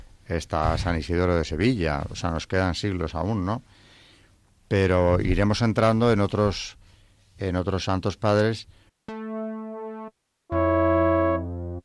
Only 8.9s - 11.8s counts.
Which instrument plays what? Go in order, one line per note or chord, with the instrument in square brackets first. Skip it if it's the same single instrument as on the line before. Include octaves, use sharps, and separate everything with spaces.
[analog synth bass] A3
[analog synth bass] F2 [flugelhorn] E4 [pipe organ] C#5